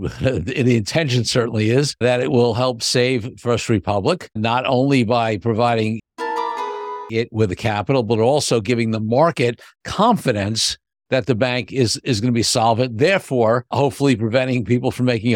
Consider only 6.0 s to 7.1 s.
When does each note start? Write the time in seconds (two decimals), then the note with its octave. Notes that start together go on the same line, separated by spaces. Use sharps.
6.18 E4 A#4 A5
6.36 E5 A#5 B5 D6
6.57 G#4 B4 D#6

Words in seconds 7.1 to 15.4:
it with the capital, but also giving the market confidence that the bank is is going to be solvent, therefore, hopefully preventing people from making